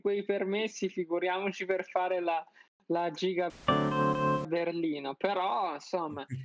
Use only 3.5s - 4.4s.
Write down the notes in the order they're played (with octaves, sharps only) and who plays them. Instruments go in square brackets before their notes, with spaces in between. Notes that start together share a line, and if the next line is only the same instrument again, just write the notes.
[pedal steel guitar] D3 F#3 A3 C4 D5
C5
C5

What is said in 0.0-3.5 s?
quei permessi, figuriamoci per fare la, la Giga